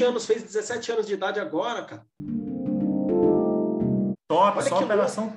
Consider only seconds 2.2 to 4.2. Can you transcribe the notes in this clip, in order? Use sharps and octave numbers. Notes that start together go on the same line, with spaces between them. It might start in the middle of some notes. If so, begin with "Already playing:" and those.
Already playing: D3 G3
A#3
C4
D3 G3 A#3 D4
C4 D#4
F4 A4
D3 A3 D#4 G4
C3 G3 A#3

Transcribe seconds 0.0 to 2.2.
anos, fez 17 anos de idade agora, cara.